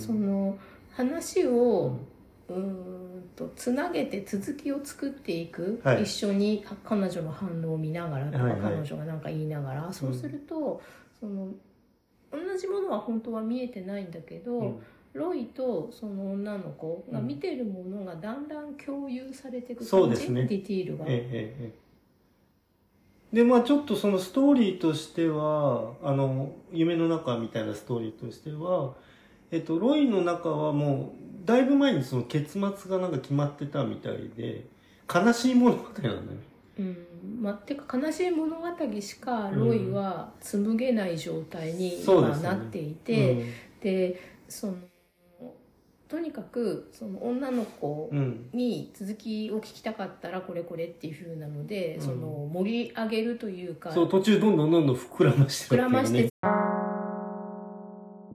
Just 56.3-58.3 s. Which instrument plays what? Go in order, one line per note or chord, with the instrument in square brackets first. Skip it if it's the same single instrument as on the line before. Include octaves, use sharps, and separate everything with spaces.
[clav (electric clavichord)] F#3 G#3